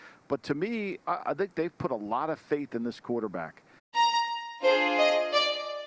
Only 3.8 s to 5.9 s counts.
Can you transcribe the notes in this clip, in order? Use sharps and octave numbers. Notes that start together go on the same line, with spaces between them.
A#5
D4 F4 G#4 C5
D#5
D5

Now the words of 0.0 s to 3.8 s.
But to me, I, I think they've put a lot of faith in this quarterback.